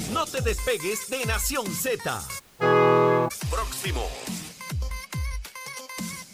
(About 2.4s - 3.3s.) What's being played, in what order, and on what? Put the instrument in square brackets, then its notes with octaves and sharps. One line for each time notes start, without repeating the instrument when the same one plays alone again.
[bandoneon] B2 E3 [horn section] G#4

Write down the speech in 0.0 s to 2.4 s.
No te despegues de Nación Z.